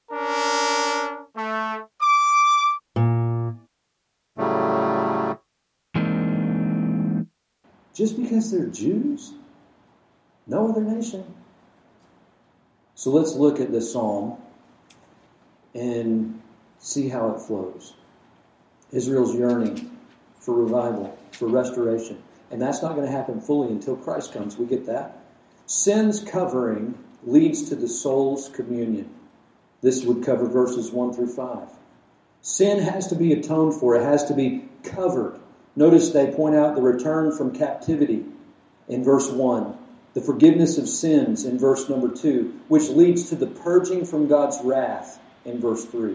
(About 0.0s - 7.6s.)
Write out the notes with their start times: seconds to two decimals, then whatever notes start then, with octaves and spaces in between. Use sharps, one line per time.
0.11 C#4 D4 A#4
1.37 A3
2.02 D6
2.96 A#2
4.38 A2 C#3 F#3 G3 A3
5.95 E3 G#3 A#3 C4 D4 D#4